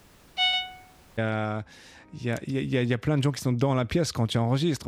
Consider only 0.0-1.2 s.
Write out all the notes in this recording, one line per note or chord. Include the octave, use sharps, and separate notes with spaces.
F#5